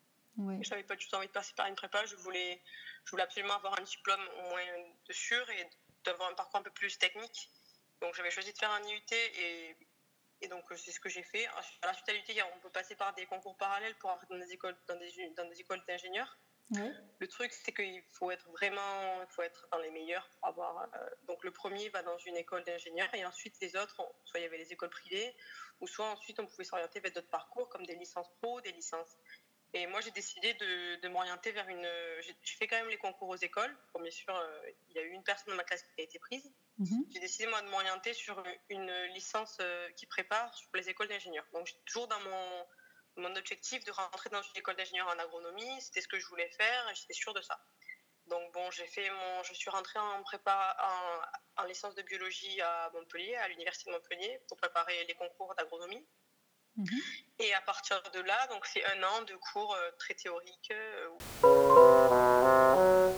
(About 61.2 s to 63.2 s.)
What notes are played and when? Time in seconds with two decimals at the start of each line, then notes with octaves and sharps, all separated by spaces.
61.44 C#3 B4 B5
61.70 C6
61.76 C3 B4 B5
62.09 B2
62.42 C3
62.75 F#3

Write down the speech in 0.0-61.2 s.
Ouais. Je n'avais pas du tout envie de passer par une prépa. Je voulais, je voulais absolument avoir un diplôme au moins de sûr et d'avoir un parcours un peu plus technique. Donc j'avais choisi de faire un IUT et et donc, euh, c'est ce que j'ai fait. À la suite à l'UT, on peut passer par des concours parallèles pour entrer dans des écoles, dans des, dans des écoles d'ingénieurs. Le truc, c'est qu'il faut être vraiment, il faut être dans les meilleurs pour avoir. Euh, donc, le premier va dans une école d'ingénieurs et ensuite les autres, soit il y avait les écoles privées, ou soit ensuite on pouvait s'orienter vers d'autres parcours comme des licences pro, des licences. Et moi, j'ai décidé de, de m'orienter vers une. J'ai fait quand même les concours aux écoles. Bien sûr, euh, il y a eu une personne dans ma classe qui a été prise. Mhm. J'ai décidé, moi, de m'orienter sur une licence euh, qui prépare les écoles d'ingénieurs. Donc, j'ai toujours dans mon, mon objectif de rentrer dans une école d'ingénieur en agronomie. C'était ce que je voulais faire et j'étais sûre de ça. Donc, bon, j'ai fait mon, je suis rentrée en, prépa, en, en licence de biologie à Montpellier, à l'université de Montpellier, pour préparer les concours d'agronomie. Mhm. Et à partir de là, donc c'est un an de cours euh, très théoriques euh,